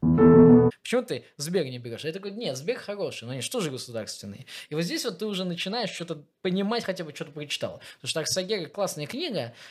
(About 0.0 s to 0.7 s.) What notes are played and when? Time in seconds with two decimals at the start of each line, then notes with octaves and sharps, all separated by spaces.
0.02 E2
0.18 E2 A4
0.33 B2
0.49 B3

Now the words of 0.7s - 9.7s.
Почему ты Сбер не берешь? Я такой, нет, Сбер хороший, но они же тоже государственные. И вот здесь вот ты уже начинаешь что-то понимать, хотя бы что-то прочитал. Потому что Аксагера классная книга,